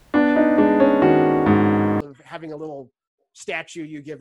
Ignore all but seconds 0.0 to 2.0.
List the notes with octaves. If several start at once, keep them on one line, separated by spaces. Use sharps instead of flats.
B3 D4
D#4
G#3 D4
C#4
D#3 F#4
G#2